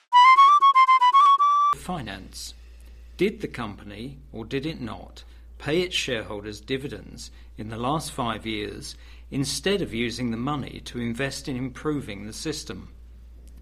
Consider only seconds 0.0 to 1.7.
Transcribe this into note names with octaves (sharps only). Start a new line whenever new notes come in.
B5
C6
C#6
D6
C#6
C6
C6
B5
C#6
D6
C#6
D6